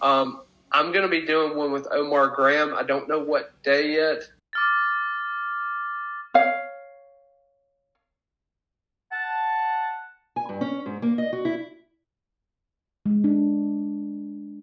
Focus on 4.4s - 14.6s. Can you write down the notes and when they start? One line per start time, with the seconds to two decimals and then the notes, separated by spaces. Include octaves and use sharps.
4.53 D6 F6 A6
6.34 C#5 F5
9.12 F#5 A5
10.36 G#5
10.49 G2
10.61 C#4
10.86 G#2
11.02 A#3
11.18 D#5
11.33 F#4
11.45 E4
13.06 G#3
13.24 D4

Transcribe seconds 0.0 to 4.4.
Um, I'm going to be doing one with Omar Graham. I don't know what day yet.